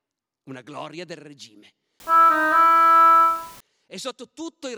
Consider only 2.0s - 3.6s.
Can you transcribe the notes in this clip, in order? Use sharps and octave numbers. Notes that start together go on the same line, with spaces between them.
E4
D#4
E4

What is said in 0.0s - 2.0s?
una gloria del regime.